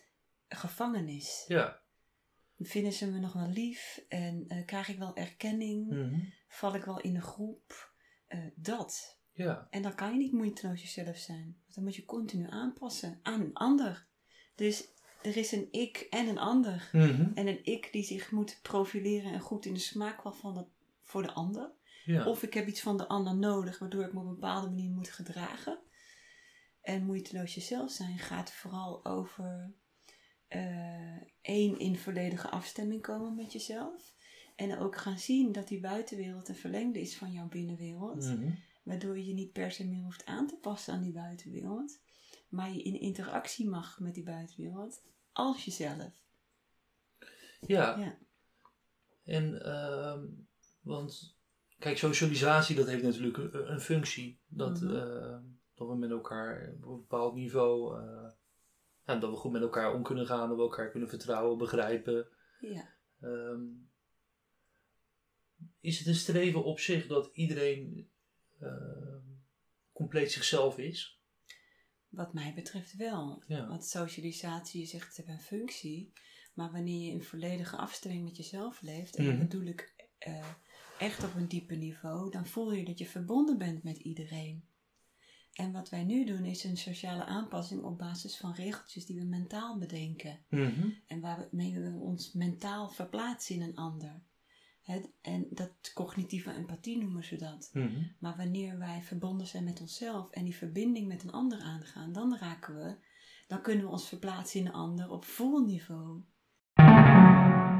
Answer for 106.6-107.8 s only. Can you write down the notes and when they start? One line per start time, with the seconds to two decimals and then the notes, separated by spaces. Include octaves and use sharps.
106.79 D#3
106.88 A3
106.97 C3
107.05 C#3
107.14 F#3